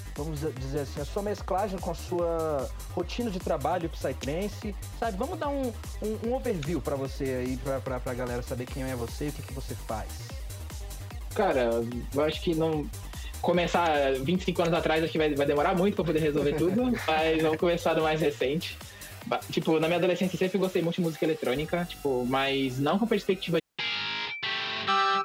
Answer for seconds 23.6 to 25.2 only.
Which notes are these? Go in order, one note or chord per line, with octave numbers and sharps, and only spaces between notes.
G#4 A#4
A3 G4
G3 G4 E6